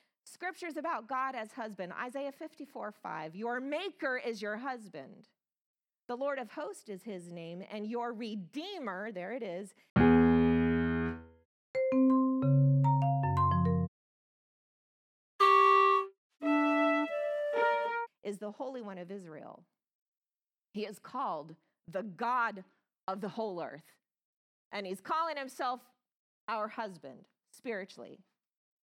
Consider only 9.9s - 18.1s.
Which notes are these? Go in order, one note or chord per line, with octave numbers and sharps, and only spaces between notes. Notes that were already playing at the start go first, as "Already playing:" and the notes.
E2 G#4
C5
C4
C6
C#3
A#5
F5
F#2
C6
F3
A#4
G4 C#6
D4 E5
D5
A#4